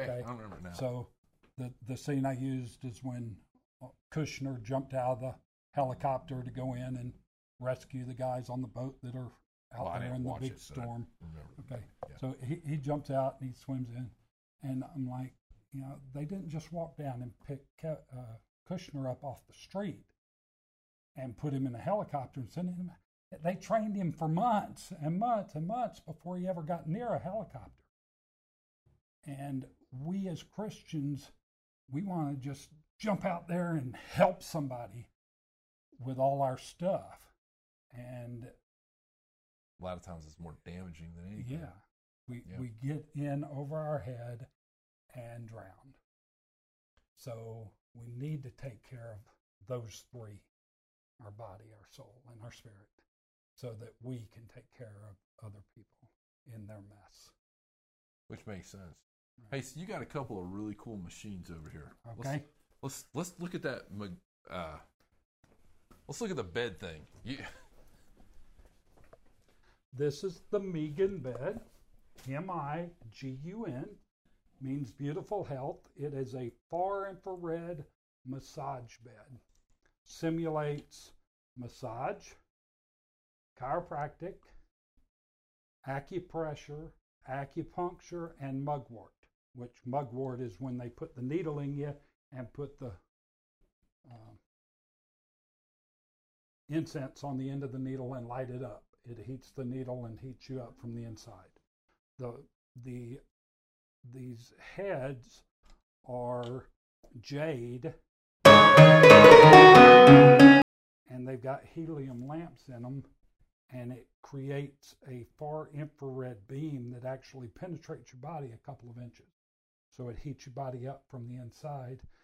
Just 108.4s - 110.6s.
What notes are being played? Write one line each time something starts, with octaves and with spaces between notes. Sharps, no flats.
G#2 C#5
D#3 C#5
B4
G#2 C#5
B4
A#4
D#3
F#4
F#2 B3
C#3
C#4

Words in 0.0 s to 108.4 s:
Okay. I remember now. So the the scene I used is when uh, Kushner jumped out of the helicopter to go in and rescue the guys on the boat that are out Well, there in the big it, storm. Okay. Yeah. So he, he jumps out and he swims in. And I'm like, you know, they didn't just walk down and pick Ke- uh, Kushner up off the street and put him in a helicopter and send him. They trained him for months and months and months before he ever got near a helicopter. And we as Christians, we want to just jump out there and help somebody with all our stuff. And a lot of times it's more damaging than anything. yeah. We Yeah. we get in over our head and drown. So we need to take care of those three our body, our soul, and our spirit so that we can take care of other people in their mess. Which makes sense. Hey, so you got a couple of really cool machines over here. Let's- Okay. Let's let's look at that. Uh, let's look at the bed thing. You, This is the MiGun bed. M I G U N means beautiful health. It is a far infrared massage bed. Simulates massage, chiropractic, acupressure, acupuncture, and mugwort. Which mugwort is when they put the needle in you and put the um, incense on the end of the needle and light it up. It heats the needle and heats you up from the inside. The the these heads are jade